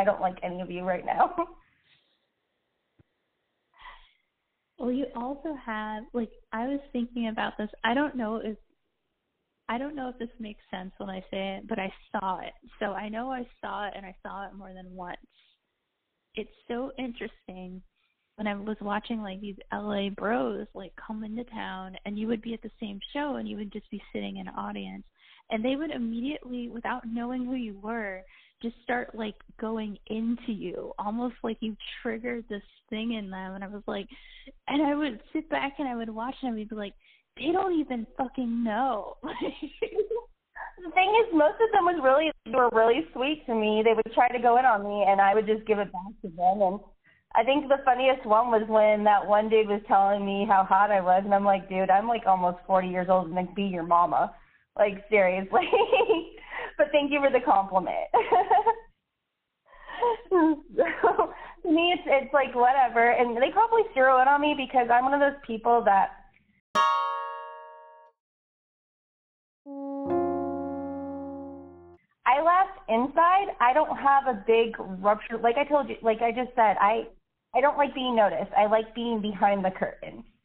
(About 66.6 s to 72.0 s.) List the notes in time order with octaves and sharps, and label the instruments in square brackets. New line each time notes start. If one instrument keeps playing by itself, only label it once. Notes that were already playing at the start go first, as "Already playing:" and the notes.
[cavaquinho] A#4 C#5 D#5
[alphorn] C#4
[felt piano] F2 F4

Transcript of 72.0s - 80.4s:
I laugh inside. I don't have a big rupture. Like I told you, like I just said, I I don't like being noticed. I like being behind the curtain.